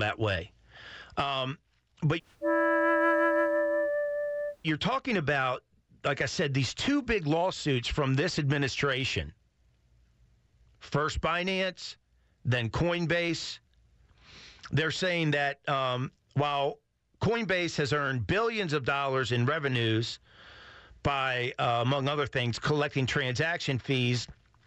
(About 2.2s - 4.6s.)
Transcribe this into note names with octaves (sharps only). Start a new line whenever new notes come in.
E4 D5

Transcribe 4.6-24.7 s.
you're talking about like I said, these two big lawsuits from this administration first Binance, then Coinbase. They're saying that um, while Coinbase has earned billions of dollars in revenues by, uh, among other things, collecting transaction fees